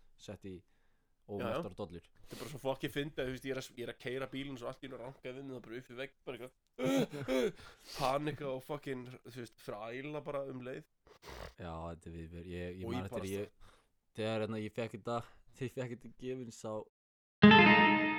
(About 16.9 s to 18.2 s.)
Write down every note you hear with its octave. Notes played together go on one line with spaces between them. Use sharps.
G#3
A4
F4
D#4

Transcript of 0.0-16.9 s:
sett í Já, já. ómertar dollur Þetta er bara svo fokki fyndi að ég er að, að keira bílinn svo allt í einu rankaði við mig það bara upp í vegg bara eitthvað. Panika og fokkin þú veist fræla bara um leið. Já, þetta er viðbjör. Ég, ég Og man eftir ég Þegar hérna, ég fekk þetta Þegar ég fekk þetta gefins þá